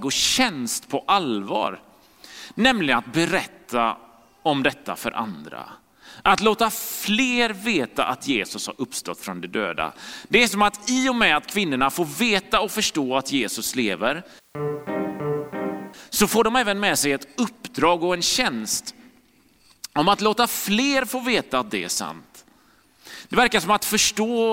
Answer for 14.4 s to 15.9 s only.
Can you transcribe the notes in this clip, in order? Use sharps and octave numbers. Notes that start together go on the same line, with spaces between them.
D3
G3 C4 D#4
D3
G3 C4 D#4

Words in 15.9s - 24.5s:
så får de även med sig ett uppdrag och en tjänst om att låta fler få veta att det är sant. Det verkar som att förstå